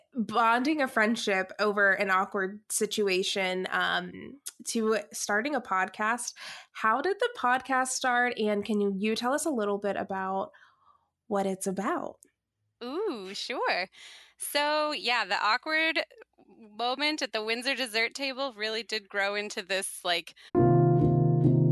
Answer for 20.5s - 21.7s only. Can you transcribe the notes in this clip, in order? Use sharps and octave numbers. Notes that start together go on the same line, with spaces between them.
C3 D#3 A#3 F4
C3 D#3 A#3 F4
C3 D#3 A#3 F4